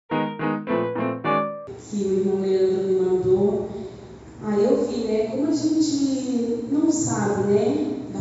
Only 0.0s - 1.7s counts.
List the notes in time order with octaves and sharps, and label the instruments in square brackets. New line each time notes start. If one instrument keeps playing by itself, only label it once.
[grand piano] D#3 G#3 B3 D#4 [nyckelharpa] A#4
[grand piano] D#3 G#3 B3 D#4
[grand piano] A#2 F3 A3 C4 [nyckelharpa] B4
[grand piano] A#2 F3 A3 C4
[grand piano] D#3 G#3 C#4 F#4 [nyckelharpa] D5